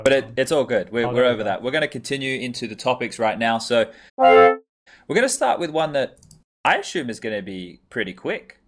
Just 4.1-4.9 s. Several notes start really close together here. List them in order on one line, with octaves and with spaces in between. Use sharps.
C4 F5 A4